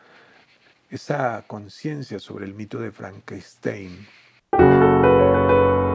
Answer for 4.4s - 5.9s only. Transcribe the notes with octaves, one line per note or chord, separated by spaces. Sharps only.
G4
F#1 F#2 C#3 F#4
A4
B4
C#5
B4
B4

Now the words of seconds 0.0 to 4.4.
Esa conciencia sobre el mito de Frankenstein